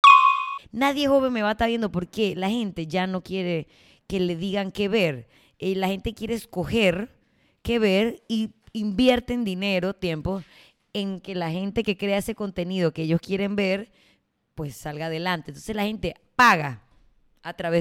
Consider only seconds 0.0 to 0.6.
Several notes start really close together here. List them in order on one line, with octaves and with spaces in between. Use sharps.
C#6 D#7 C6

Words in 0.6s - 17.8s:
Nadie joven me va a estar viendo porque la gente ya no quiere que le digan qué ver. Eh, la gente quiere escoger qué ver y invierten dinero, tiempo, en que la gente que crea ese contenido que ellos quieren ver, pues salga adelante. Entonces la gente paga a través